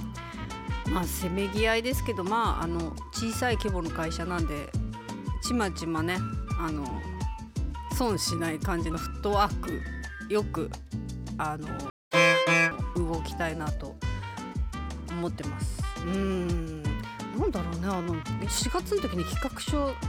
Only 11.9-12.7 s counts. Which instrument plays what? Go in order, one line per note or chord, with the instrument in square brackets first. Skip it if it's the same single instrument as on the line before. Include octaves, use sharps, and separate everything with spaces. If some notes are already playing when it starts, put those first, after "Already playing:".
[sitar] E3 [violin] C5
[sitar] E3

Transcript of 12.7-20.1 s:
動きたいなと思ってます。うん。なんだろうねあの4月の時に企画書